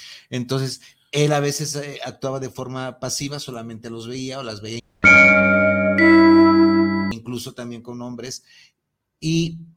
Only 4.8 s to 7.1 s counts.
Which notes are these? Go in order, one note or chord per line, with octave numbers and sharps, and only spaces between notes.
G2 C#4 D#5 F6 C#7 D7
E4 B6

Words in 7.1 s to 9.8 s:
incluso también con hombres. Y